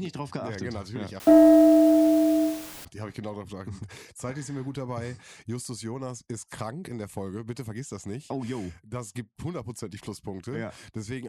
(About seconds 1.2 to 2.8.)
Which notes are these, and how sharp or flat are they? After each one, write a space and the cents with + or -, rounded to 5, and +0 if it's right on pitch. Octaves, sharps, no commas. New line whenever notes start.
D#4 +0 E5 +0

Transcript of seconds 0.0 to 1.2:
ich nicht drauf geachtet. Ja, genau, natürlich, Ja.